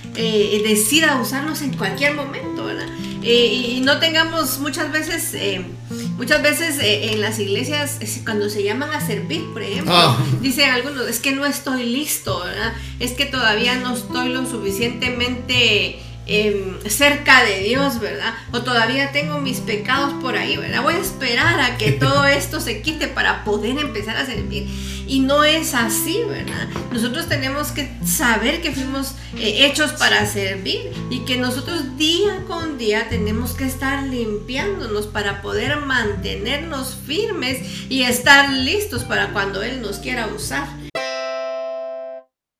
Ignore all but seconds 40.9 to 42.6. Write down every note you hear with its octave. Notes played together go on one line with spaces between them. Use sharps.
C4 E5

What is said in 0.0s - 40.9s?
eh, decida usarnos en cualquier momento, ¿verdad? Eh, y no tengamos muchas veces, eh, muchas veces en las iglesias, cuando se llaman a servir, por ejemplo, ah. dicen algunos, es que no estoy listo, ¿verdad? Es que todavía no estoy lo suficientemente Em, cerca de Dios, ¿verdad? O todavía tengo mis pecados por ahí, ¿verdad? Voy a esperar a que todo esto se quite para poder empezar a servir. Y no es así, ¿verdad? Nosotros tenemos que saber que fuimos eh, hechos para servir y que nosotros día con día tenemos que estar limpiándonos para poder mantenernos firmes y estar listos para cuando Él nos quiera usar.